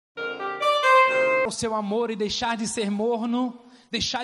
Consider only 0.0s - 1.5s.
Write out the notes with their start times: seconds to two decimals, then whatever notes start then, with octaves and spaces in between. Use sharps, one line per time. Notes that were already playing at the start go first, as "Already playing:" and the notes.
0.16 F2 D3 G#3 A#4
0.38 G4
0.61 D5
0.83 C5
1.06 D2 C3 D#3 C5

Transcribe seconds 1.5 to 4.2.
o seu amor e deixar de ser morno? Deixar